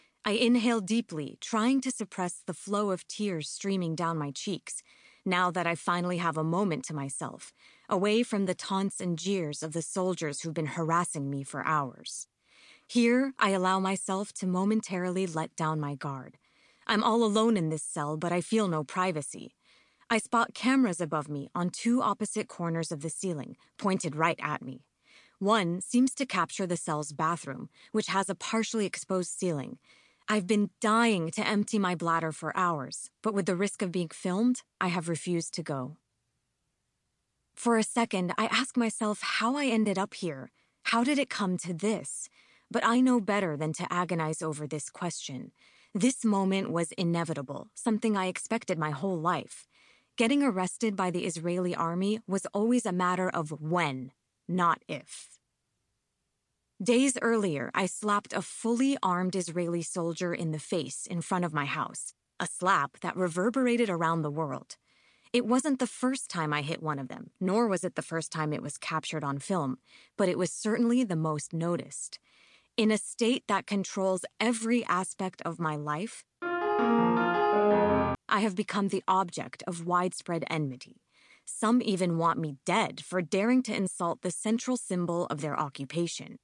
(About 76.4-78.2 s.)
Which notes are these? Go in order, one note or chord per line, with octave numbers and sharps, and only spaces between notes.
F4
G#4
A#3
F3
F4
G#4
G#3
F2
C3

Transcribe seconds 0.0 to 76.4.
I inhale deeply, trying to suppress the flow of tears streaming down my cheeks, now that I finally have a moment to myself, away from the taunts and jeers of the soldiers who've been harassing me for hours. Here, I allow myself to momentarily let down my guard. I'm all alone in this cell, but I feel no privacy. I spot cameras above me on two opposite corners of the ceiling, pointed right at me. One seems to capture the cell's bathroom, which has a partially exposed ceiling. I've been dying to empty my bladder for hours, but with the risk of being filmed, I have refused to go. For a second, I ask myself how I ended up here. How did it come to this? But I know better than to agonize over this question. This moment was inevitable, something I expected my whole life. Getting arrested by the Israeli army was always a matter of when, not if. Days earlier, I slapped a fully armed Israeli soldier in the face in front of my house, a slap that reverberated around the world. It wasn't the first time I hit one of them, nor was it the first time it was captured on film, but it was certainly the most noticed. In a state that controls every aspect of my life,